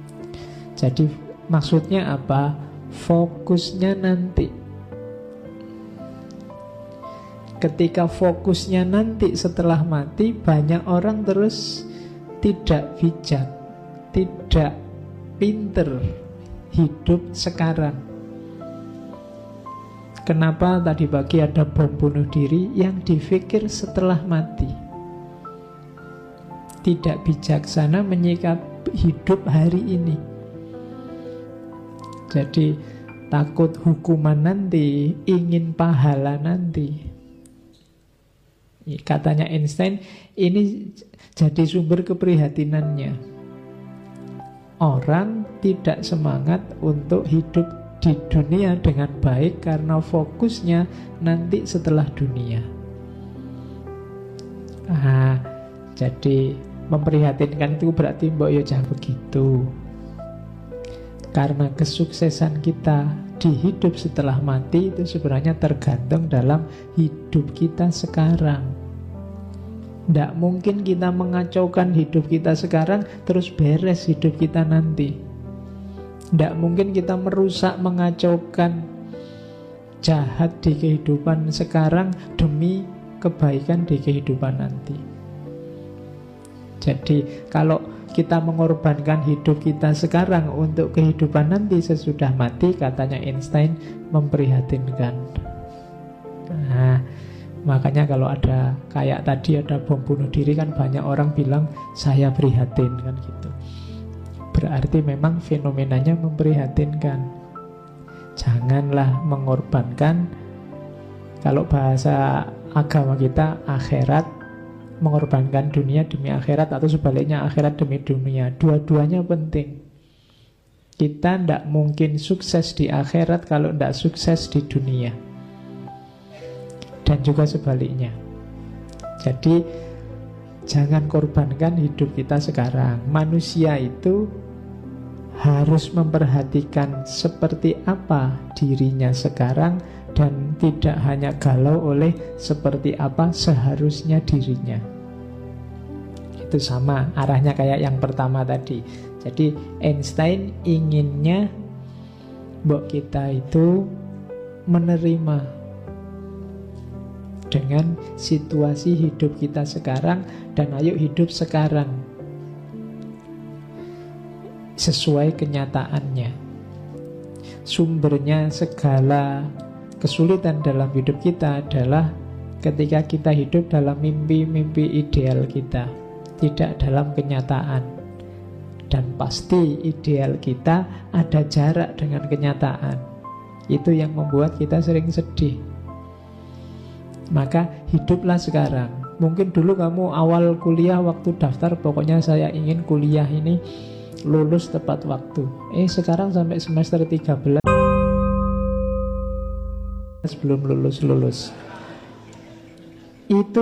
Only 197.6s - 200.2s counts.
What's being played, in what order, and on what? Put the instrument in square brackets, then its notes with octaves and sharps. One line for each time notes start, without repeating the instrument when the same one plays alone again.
[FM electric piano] G#1 D#2 G3 C5 D#6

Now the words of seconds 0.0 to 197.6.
Jadi maksudnya apa? Fokusnya nanti. Ketika fokusnya nanti setelah mati, banyak orang terus tidak bijak, tidak pinter hidup sekarang. Kenapa tadi pagi ada bom bunuh diri yang difikir setelah mati? Tidak bijaksana menyikap hidup hari ini. Jadi takut hukuman nanti, ingin pahala nanti. Katanya Einstein, ini jadi sumber keprihatinannya. orang tidak semangat untuk hidup di dunia dengan baik karena fokusnya nanti setelah dunia. Ah, jadi memprihatinkan itu berarti mbok yo jangan begitu. Karena kesuksesan kita di hidup setelah mati itu sebenarnya tergantung dalam hidup kita sekarang. Tidak mungkin kita mengacaukan hidup kita sekarang terus beres hidup kita nanti. Tidak mungkin kita merusak, mengacaukan jahat di kehidupan sekarang demi kebaikan di kehidupan nanti. Jadi kalau kita mengorbankan hidup kita sekarang untuk kehidupan nanti sesudah mati, katanya Einstein memprihatinkan. Nah, makanya kalau ada kayak tadi ada bom bunuh diri kan banyak orang bilang saya prihatin kan gitu. Berarti memang fenomenanya memprihatinkan. Janganlah mengorbankan kalau bahasa agama kita akhirat mengorbankan dunia demi akhirat atau sebaliknya akhirat demi dunia. Dua-duanya penting. Kita tidak mungkin sukses di akhirat kalau tidak sukses di dunia. Dan juga sebaliknya. Jadi jangan korbankan hidup kita sekarang. Manusia itu harus memperhatikan seperti apa dirinya sekarang dan tidak hanya galau oleh seperti apa seharusnya dirinya. Itu sama arahnya kayak yang pertama tadi. Jadi Einstein inginnya mbok kita itu menerima dengan situasi hidup kita sekarang dan ayo hidup sekarang sesuai kenyataannya. Sumbernya segala kesulitan dalam hidup kita adalah ketika kita hidup dalam mimpi-mimpi ideal kita, tidak dalam kenyataan. Dan pasti ideal kita ada jarak dengan kenyataan. Itu yang membuat kita sering sedih. Maka hiduplah sekarang. Mungkin dulu kamu awal kuliah waktu daftar pokoknya saya ingin kuliah ini lulus tepat waktu. Eh sekarang sampai semester 13